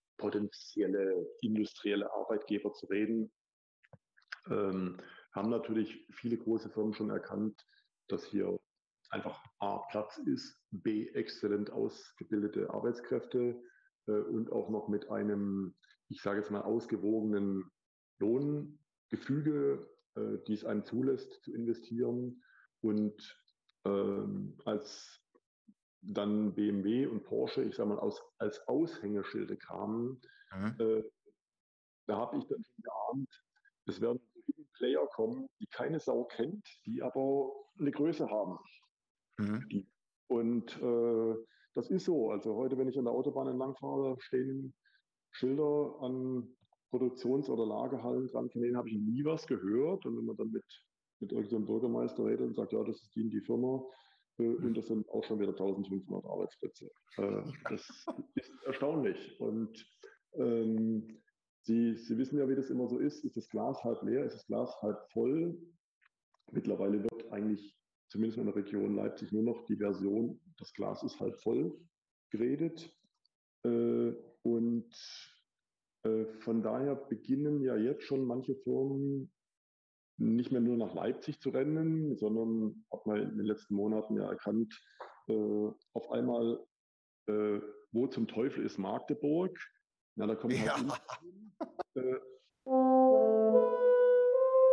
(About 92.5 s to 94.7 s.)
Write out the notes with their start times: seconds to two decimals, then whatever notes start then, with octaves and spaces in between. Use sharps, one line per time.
92.69 C4
93.11 A3
93.53 B4
94.33 C5